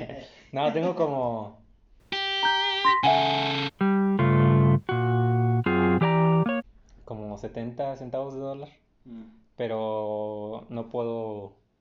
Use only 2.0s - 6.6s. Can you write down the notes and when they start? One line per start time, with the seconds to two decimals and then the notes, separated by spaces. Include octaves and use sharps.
2.13 G4
2.43 A#5 G6
2.85 C6 A#6 B6
3.04 C#3 A4 E5 F#5 G#5
3.81 G3
4.19 G2 C#3 A3 F4
4.89 A#2 F#4
5.66 F#2 C4 F4 G#4
6.01 E3 G4 D5 G#5 A#5
6.46 A#3 C#5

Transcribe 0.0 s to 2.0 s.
No, tengo como,